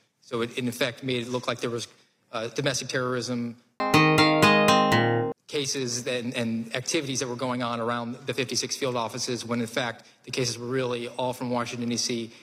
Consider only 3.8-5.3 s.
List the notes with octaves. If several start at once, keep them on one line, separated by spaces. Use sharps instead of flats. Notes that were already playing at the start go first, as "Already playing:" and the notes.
Already playing: G#3 C4
D#3 D#5
D#3 F5
G#3 D#5
C4
A#2